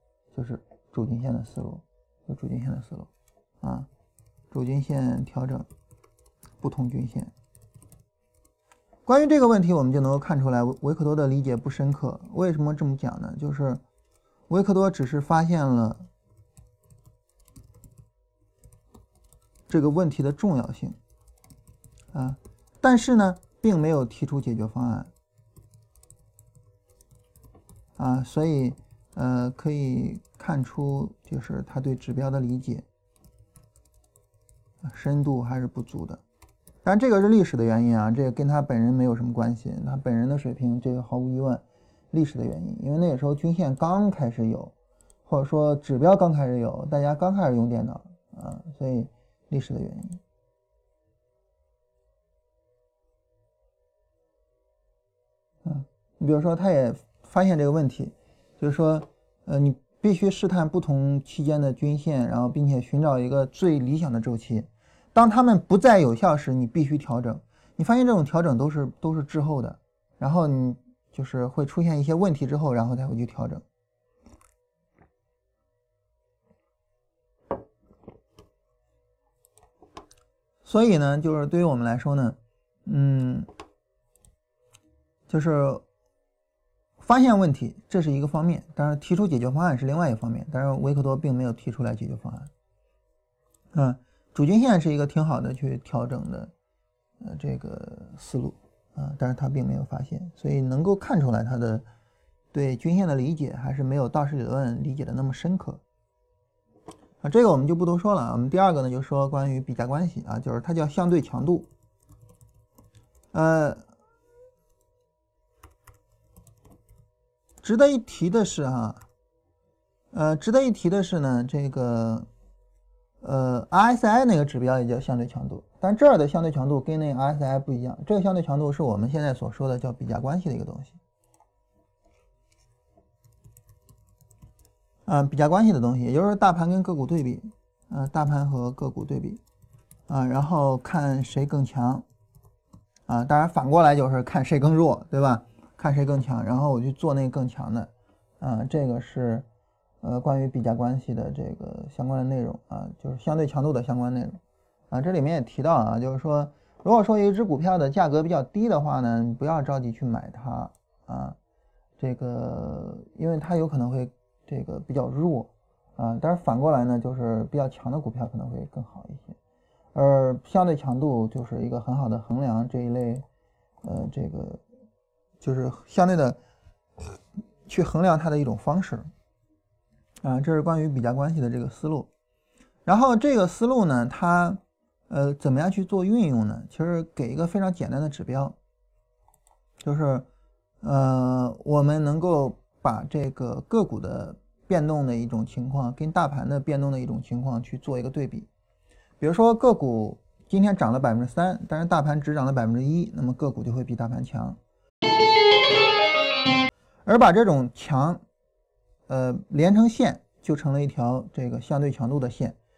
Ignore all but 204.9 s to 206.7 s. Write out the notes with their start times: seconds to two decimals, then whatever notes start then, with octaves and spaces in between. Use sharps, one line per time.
205.04 A4
205.20 A4
205.35 G#4
205.51 C5
205.63 C#5
205.70 G#4
205.75 A4
205.87 G#4
205.99 D#4
206.14 C#4
206.31 C4
206.46 C4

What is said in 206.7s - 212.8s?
而把这种强，呃，连成线，就成了一条这个相对强度的线，